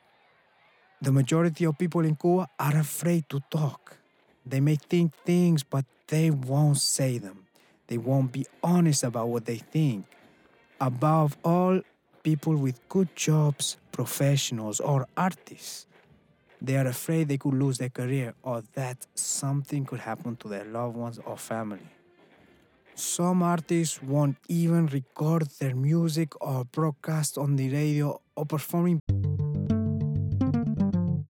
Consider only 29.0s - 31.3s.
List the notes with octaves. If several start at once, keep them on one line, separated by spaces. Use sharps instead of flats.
G2
D3
D3
G2
G2 A3
D3
D3
G2
G2
C4
D3
A#3
D3 A3
G2 G3
G2 F3
D3